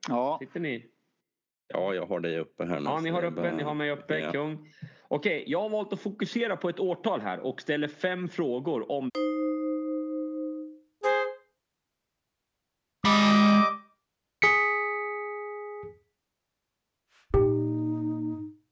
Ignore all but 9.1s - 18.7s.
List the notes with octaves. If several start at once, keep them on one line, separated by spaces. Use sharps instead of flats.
D#4 C5
G#4 C5
G3 G#3 D#5 B5 D6
G#4 B6 C#7
A#2 D#4 G4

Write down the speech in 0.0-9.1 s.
Ja. Sitter ni? Ja, jag har dig uppe här nu. Ja, ni har uppe, bara... ni har mig uppe, ja. kung. Okej, jag har valt att fokusera på ett årtal här och ställer fem frågor om